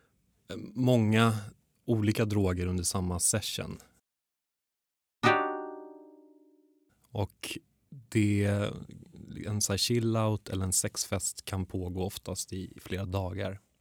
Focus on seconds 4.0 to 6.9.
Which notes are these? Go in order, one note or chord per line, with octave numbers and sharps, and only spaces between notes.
D4 D#4 F#4 G4 C#5 D5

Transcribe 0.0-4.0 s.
eh, många olika droger under samma session.